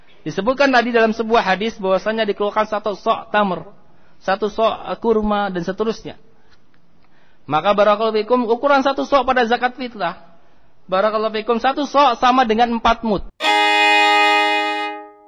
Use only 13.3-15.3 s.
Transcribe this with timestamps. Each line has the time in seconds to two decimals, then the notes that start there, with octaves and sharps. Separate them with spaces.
13.41 D#4 G#4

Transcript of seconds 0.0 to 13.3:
Disebutkan tadi dalam sebuah hadis bahwasanya dikeluarkan satu sok tamr, satu sok kurma dan seterusnya. Maka barakallahu fikum ukuran satu sok pada zakat fitrah. Barakallahu fikum satu sok sama dengan empat mut.